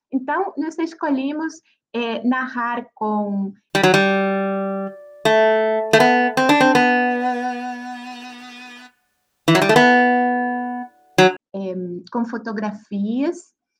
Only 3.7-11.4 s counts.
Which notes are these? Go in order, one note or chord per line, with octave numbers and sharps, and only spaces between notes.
G3
F#3
G3
A3
A3
B3
C4
D4
C4
B3
E3
F#3
G3
A3
B3
F#3